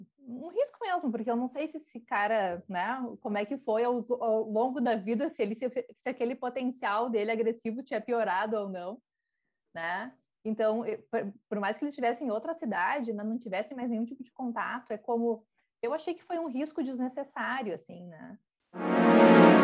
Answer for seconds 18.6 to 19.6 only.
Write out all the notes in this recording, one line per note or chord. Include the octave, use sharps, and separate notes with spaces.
F3 F#3 A3 A#3 C#4 D#4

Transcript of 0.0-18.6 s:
um risco mesmo, porque eu não sei se esse cara, né, como é que foi ao, ao longo da vida, se ele se, se, aquele potencial dele agressivo tinha piorado ou não, né? Então, por mais que eles estivessem em outra cidade, né, não tivessem mais nenhum tipo de contato, é como eu achei que foi um risco desnecessário, assim, né?